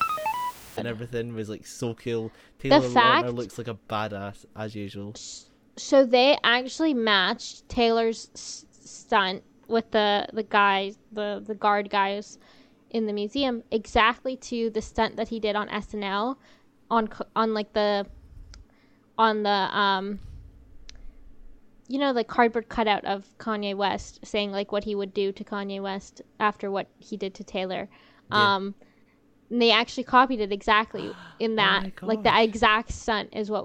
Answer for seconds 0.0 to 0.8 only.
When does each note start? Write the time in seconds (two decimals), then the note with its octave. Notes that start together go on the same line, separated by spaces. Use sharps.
0.01 E6
0.09 D#6
0.17 D#5
0.26 A5
0.34 B5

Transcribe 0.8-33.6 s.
and everything was like so cool. Taylor Lautner fact- looks like a badass as usual. so they actually matched Taylor's s- stunt with the the guys, the the guard guys in the museum exactly to the stunt that he did on SNL on on like the on the um you know the cardboard cutout of Kanye West saying like what he would do to Kanye West after what he did to Taylor. Yeah. Um and they actually copied it exactly in that my like the exact stunt is what